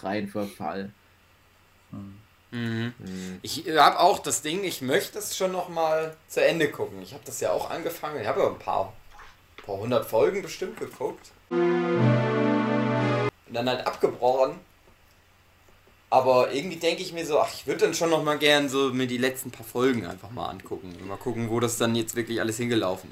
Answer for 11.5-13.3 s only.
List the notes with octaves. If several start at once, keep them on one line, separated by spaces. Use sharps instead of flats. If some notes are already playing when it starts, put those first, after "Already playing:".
Already playing: F3 B3 F4
B2 A3 D4
B2 G#3 D4 G#4